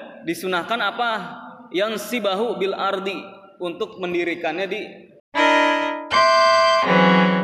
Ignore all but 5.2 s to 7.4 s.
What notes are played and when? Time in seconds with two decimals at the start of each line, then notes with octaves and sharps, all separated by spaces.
5.34 D4 E4 A#4 D#5
6.11 E5 C6 D6 F#6 G6
6.83 E3 F#3 G#3 C4 C#4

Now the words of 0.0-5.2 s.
disunahkan apa? Yang sibahu bil ardi untuk mendirikannya di